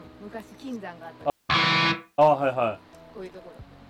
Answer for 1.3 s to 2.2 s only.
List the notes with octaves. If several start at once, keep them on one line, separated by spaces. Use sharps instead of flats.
C#2 E3